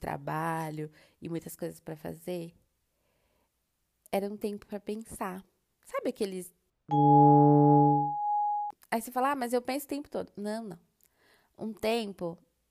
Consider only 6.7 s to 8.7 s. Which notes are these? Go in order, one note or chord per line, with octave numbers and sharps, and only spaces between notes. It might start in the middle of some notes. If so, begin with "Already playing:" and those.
D3 G#5